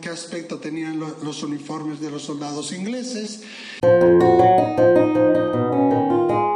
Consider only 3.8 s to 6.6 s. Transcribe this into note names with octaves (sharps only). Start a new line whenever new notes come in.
F3
F2
F#4
F#3
D#4
F3
D#4
F3
D#4
B2
C#4
D#3
F4
G#3